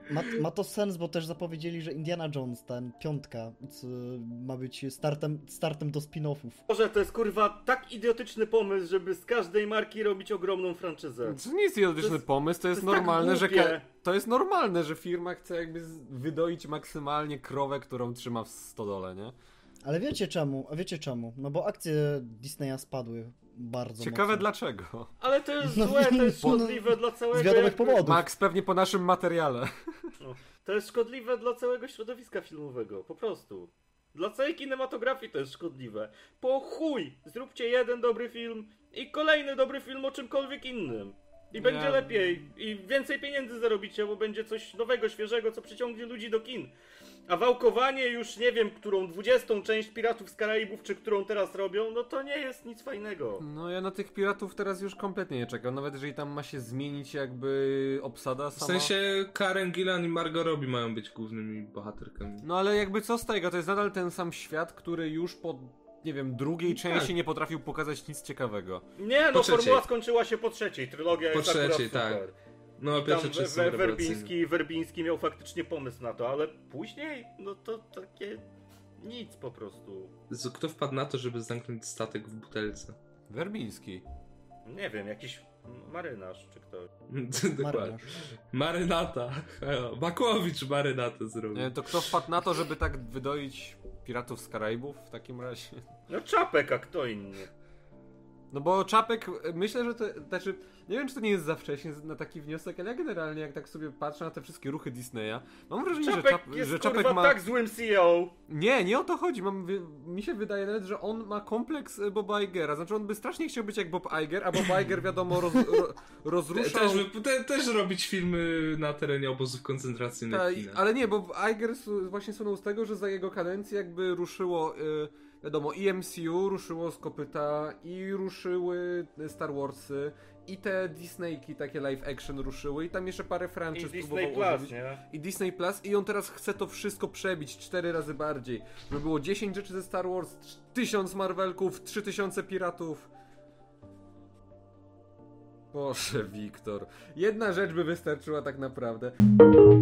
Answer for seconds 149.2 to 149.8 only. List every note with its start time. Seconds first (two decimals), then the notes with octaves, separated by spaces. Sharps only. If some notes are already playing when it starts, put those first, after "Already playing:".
Already playing: A#2 G#3
149.40 D#4 A#4
149.58 G#4
149.66 A#2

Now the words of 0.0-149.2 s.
Ma, ma to sens, bo też zapowiedzieli, że Indiana Jones, ten piątka, ma być startem, startem do spin-offów. Może to jest kurwa tak idiotyczny pomysł, żeby z każdej marki robić ogromną franczyzę. To nie jest idiotyczny To jest- pomysł, to jest, to jest tak normalne, że głupie. ka- to jest normalne, że firma chce jakby wydoić maksymalnie krowę, którą trzyma w stodole, nie? Ale wiecie czemu? A wiecie czemu? No bo akcje Disneya spadły bardzo Ciekawe mocno. dlaczego. Ale to jest No, złe, to jest no, szkodliwe dla całego... Z wiadomych jakby- powodów. Max pewnie po naszym materiale. No, to jest szkodliwe dla całego środowiska filmowego, po prostu. Dla całej kinematografii to jest szkodliwe. Po chuj! Zróbcie jeden dobry film i kolejny dobry film o czymkolwiek innym. I będzie Ja- lepiej. I więcej pieniędzy zarobicie, bo będzie coś nowego, świeżego, co przyciągnie ludzi do kin. A wałkowanie już nie wiem, którą dwudziestą część Piratów z Karaibów, czy którą teraz robią, no to nie jest nic fajnego. No ja na tych piratów teraz już kompletnie nie czekam, nawet jeżeli tam ma się zmienić jakby obsada W sama. sensie Karen Gillan i Margot Robbie mają być głównymi bohaterkami. No ale jakby co z tego, to jest nadal ten sam świat, który już po, nie wiem, drugiej części nie potrafił pokazać nic ciekawego. Nie, no Po formuła skończyła się po trzeciej. Trylogia Po jest trzeciej, tak. super. No, I pierwsze tam trzy we. Werbiński, Werbiński miał faktycznie pomysł na to, ale później, no to takie nic po prostu. Kto wpadł na to, żeby zamknąć statek w butelce? Werbiński. Nie wiem, jakiś marynarz czy ktoś. Dokładnie. Marynata. Bakłowicz marynatę zrobił. Nie, to kto wpadł na to, żeby tak wydoić piratów z Karaibów w takim razie? No czapek, a kto inny? No bo Czapek, myślę, że to, znaczy, nie wiem czy to nie jest za wcześnie na taki wniosek, ale ja generalnie jak tak sobie patrzę na te wszystkie ruchy Disneya, mam wrażenie, że, Czapek Czap, jest że Czapek ma... tak złym CEO. Nie, nie o to chodzi, mam, mi się wydaje nawet, że on ma kompleks y, Boba Igera, znaczy on by strasznie chciał być jak Bob Iger, a Bob Iger wiadomo roz, ro, rozruszał... też, te, też robić filmy na terenie obozów koncentracyjnych Ta, ale nie, bo Iger właśnie słynął z tego, że za jego kadencji jakby ruszyło, y, wiadomo, i MCU ruszyło z kopyta, i ruszyły Star Warsy, i te Disneyki takie live action ruszyły, i tam jeszcze parę I franczyz Disney próbował Plus, nie? I Disney Plus i on teraz chce to wszystko przebić cztery razy bardziej. Żeby było 10 rzeczy ze Star Wars, 1000 Marvelków, 3000 piratów. Boże, Wiktor. Jedna rzecz by wystarczyła tak naprawdę.